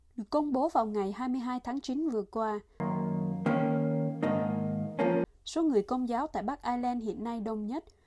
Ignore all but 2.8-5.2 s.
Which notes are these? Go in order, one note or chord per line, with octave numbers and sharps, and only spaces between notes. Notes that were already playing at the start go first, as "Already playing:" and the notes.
Already playing: F#2 D#3 A#3
D#3 A#3 C#4
G#2 D#3 A#3 D#4
F3 A#3 C#4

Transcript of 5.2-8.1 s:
số người công giáo tại Bắc Ireland hiện nay đông nhất,